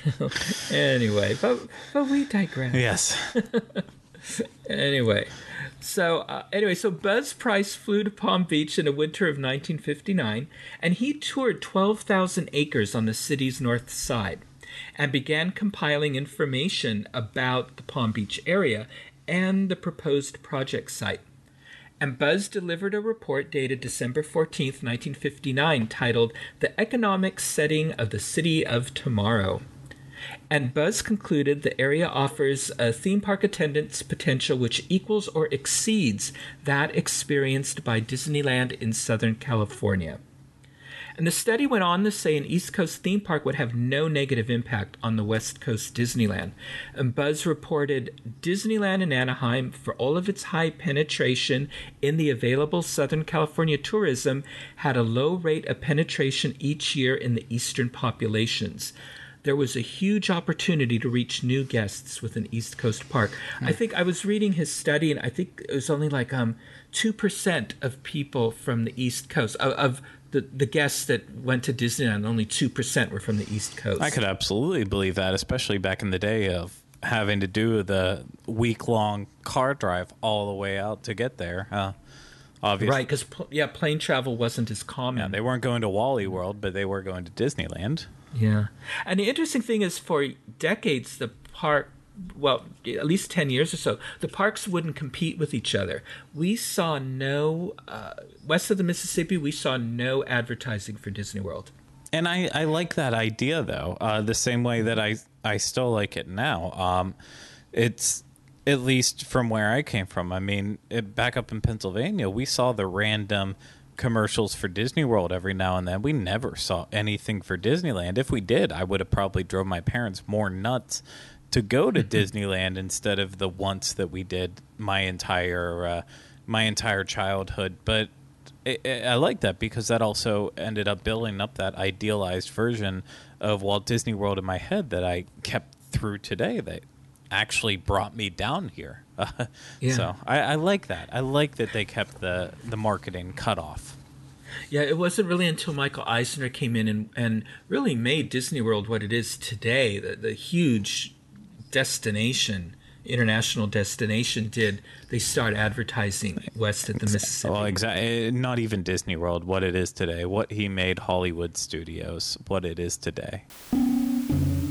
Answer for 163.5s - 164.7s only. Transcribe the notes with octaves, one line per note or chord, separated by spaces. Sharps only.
B3 C#4
F2 C#3 C#4 D4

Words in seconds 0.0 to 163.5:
anyway, but but we digress. Yes. anyway, so uh, anyway, so Buzz Price flew to Palm Beach in the winter of 1959, and he toured 12,000 acres on the city's north side and began compiling information about the Palm Beach area and the proposed project site. And Buzz delivered a report dated December 14, 1959, titled The Economic Setting of the City of Tomorrow. And Buzz concluded the area offers a theme park attendance potential which equals or exceeds that experienced by Disneyland in Southern California. And the study went on to say an East Coast theme park would have no negative impact on the West Coast Disneyland. And Buzz reported Disneyland in Anaheim, for all of its high penetration in the available Southern California tourism, had a low rate of penetration each year in the eastern populations there was a huge opportunity to reach new guests with an East Coast park. Mm. I think I was reading his study, and I think it was only like um two percent of people from the East Coast of, of the, the guests that went to Disneyland, only 2% were from the East Coast. I could absolutely believe that, especially back in the day of having to do the week long car drive all the way out to get there. Uh, obviously. Right, because, pl- yeah, plane travel wasn't as common. Yeah, they weren't going to Wally World, but they were going to Disneyland. Yeah. And the interesting thing is, for decades, the park well, at least 10 years or so, the parks wouldn't compete with each other. We saw no, uh, west of the Mississippi, we saw no advertising for Disney World. And I, I like that idea, though, uh, the same way that I, I still like it now. Um, it's at least from where I came from. I mean, it, back up in Pennsylvania, we saw the random commercials for Disney World every now and then. We never saw anything for Disneyland. If we did, I would have probably drove my parents more nuts to go to Disneyland instead of the once that we did my entire uh, my entire childhood. But it, it, I like that because that also ended up building up that idealized version of Walt Disney World in my head that I kept through today. That actually brought me down here. yeah. So I, I like that. I like that they kept the the marketing cut off. Yeah, it wasn't really until Michael Eisner came in and, and really made Disney World what it is today, the, the huge destination international destination did, they start advertising west of the Mississippi. Well, exactly. Eh, not even Disney World, what it is today. What he made Hollywood Studios, what it is today.